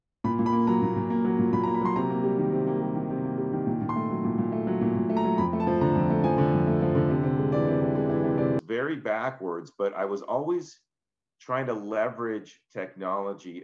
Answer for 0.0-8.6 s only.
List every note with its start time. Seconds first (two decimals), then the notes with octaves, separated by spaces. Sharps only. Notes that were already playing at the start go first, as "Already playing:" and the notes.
0.24 A#2 B5
0.39 A#2
0.46 B5
0.53 A#3
0.67 F#3 A#5
0.82 A#2
0.96 A#2
1.10 A#3
1.25 F#3
1.39 A#2
1.53 A#2 B5
1.63 A#5
1.68 A#3
1.74 B5
1.81 F#3 C6
1.96 C3 A#5
2.10 A#3
2.24 G3
2.39 D#3
2.52 C3
2.67 A#3
2.81 G3
2.96 D#3
3.10 C3
3.25 A#3
3.38 G3
3.53 D#3
3.67 A#2
3.81 A#2
3.89 C6
3.96 A3
4.10 F#3
4.24 A#2
4.38 A#2
4.52 A3
4.67 F#3
4.81 A#2
4.95 A#2
5.10 A3
5.17 A#5
5.24 F#3
5.38 F2 B5
5.53 A3
5.60 A5
5.67 F3
5.81 D3 A#5
5.96 F2
6.10 A3
6.24 F3 G#5
6.38 D3
6.53 F2
6.67 A3
6.81 F3
6.95 D3
7.10 C3
7.23 C3
7.38 G#3
7.52 E3 D5
7.67 C3
7.81 C3
7.95 G#3
8.09 E3
8.24 C3
8.38 C3 D5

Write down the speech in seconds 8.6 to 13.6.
very backwards. But I was always trying to leverage technology